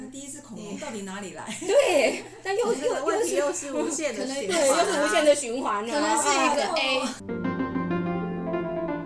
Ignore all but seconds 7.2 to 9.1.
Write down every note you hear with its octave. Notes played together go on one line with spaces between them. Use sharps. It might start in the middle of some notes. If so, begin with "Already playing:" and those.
Already playing: G2
F3 A#3
G2 C4
F3 C4
F3 C4
F3 F4
F4 G4
A3
C4
E4
E3 F4
E4
F4
E4
E3 D4